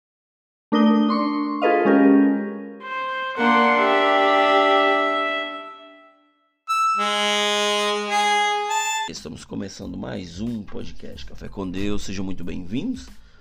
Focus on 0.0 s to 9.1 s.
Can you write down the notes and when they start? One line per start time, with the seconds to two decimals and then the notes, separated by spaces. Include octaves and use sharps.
0.72 A3 D4 A#4 D#6 G7
1.09 D4 C6 C#6
1.62 F4 G#4 A4 B4 D#5 F5
1.85 G#3 C#4 G4 A#4
2.83 C5
3.38 A#3 D4 F#5 C6
3.79 G4 E5
6.69 E6
6.97 G#3
8.10 G#4
8.69 A5